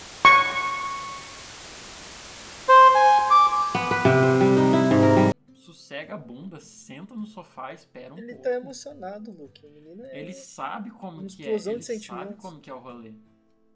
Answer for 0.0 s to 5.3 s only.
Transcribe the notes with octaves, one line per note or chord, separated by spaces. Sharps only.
C#6
C5
G#5
D6
B3
B4
C3
C5
G3
D#4
E4
G#2
A#4
G3